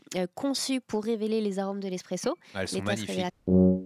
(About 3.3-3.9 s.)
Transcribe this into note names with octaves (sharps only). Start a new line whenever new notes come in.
F#2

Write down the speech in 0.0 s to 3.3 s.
euh, conçues pour révéler les arômes de l'espresso. Elles sont Les tasses magnifiques.